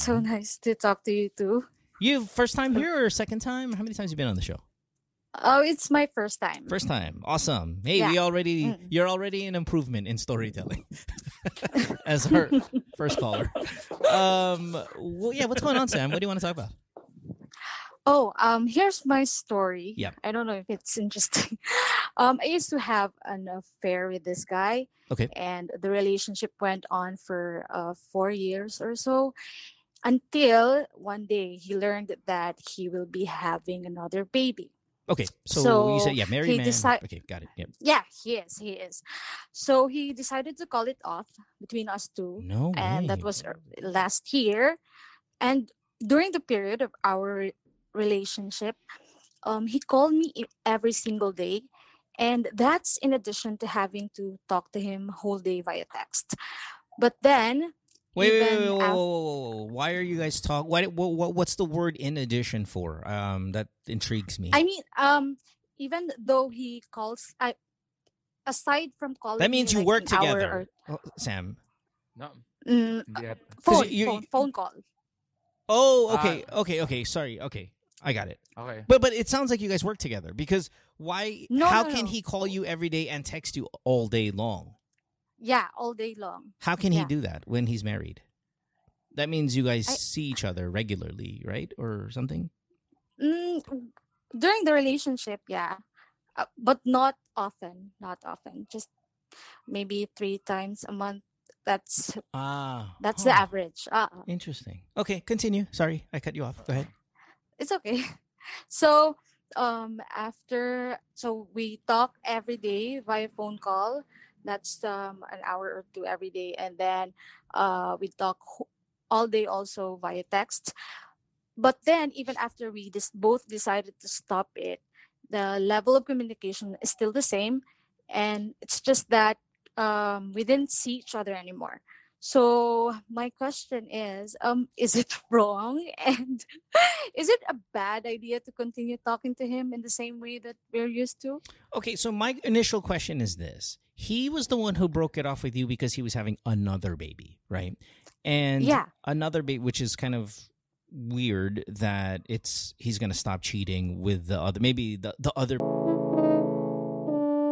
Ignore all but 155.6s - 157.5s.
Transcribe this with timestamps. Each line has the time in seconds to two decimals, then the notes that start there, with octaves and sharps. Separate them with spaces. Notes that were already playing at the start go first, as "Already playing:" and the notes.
Already playing: C#3 E3 A3
155.83 E4
156.13 D#4
157.07 D4